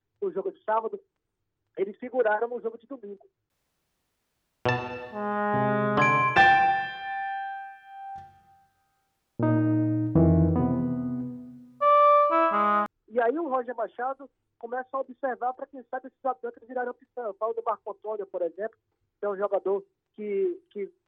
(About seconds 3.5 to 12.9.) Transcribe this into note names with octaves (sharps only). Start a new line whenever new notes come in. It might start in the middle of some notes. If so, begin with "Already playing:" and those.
B2 A5
G#3
C3
D3 C6 G#6 D7
G5 A6 E7
A#2 D#4
F2 D#3 E3
C3 B3
D5
E4
G#3